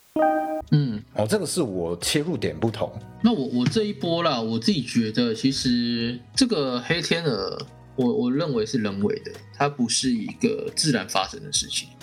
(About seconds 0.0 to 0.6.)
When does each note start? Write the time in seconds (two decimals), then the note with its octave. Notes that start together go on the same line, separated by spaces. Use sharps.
0.16 D#4
0.19 D#5
0.22 G5